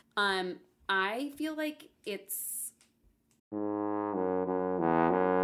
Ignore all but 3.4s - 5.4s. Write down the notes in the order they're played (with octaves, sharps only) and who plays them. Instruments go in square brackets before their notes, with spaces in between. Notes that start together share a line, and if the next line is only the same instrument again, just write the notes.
[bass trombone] G#2
F#2
F#2
E2
F#2